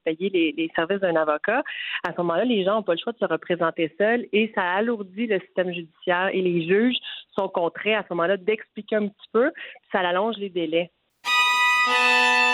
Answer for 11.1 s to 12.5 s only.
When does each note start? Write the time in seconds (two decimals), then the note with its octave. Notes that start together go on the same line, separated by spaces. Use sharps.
11.25 B5 D#6
11.87 B3 A5